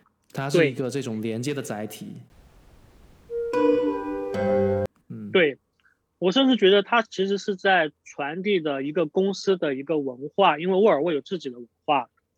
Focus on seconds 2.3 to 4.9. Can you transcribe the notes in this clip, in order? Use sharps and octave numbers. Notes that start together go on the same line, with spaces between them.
A#4
D4 B4
G4
G2 C5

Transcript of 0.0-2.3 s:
它是一个这种连接的载体。